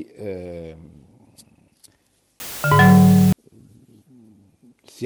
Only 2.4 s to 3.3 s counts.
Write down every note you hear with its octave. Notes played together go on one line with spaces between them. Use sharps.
D3
G#2
F#3